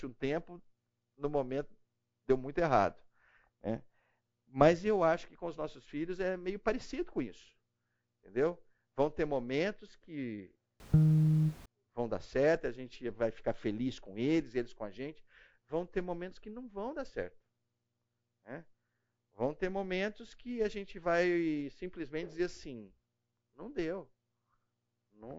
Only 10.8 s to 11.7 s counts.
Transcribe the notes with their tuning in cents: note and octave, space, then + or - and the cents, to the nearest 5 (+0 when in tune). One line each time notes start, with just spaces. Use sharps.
D#3 +0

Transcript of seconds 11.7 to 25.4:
vão dar certo, a gente vai ficar feliz com eles, eles com a gente. Vão ter momentos que não vão dar certo. Né? Vão ter momentos que a gente vai simplesmente dizer assim: não deu. Não,